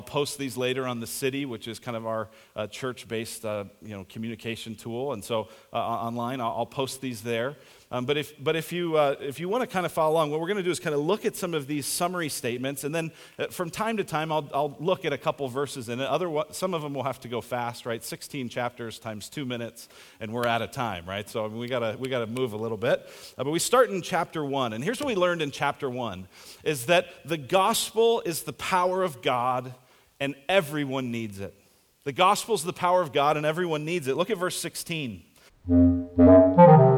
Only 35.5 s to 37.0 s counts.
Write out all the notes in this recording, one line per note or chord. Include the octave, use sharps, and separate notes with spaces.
F2
F2
F#2
F3
D#3
C3